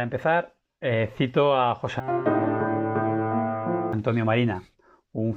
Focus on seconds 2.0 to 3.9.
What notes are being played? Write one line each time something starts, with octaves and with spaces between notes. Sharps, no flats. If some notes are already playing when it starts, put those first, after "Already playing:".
Already playing: C3
F4
A2 D#4
D4
A2
A2
A#3
F3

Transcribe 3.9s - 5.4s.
Antonio Marina, un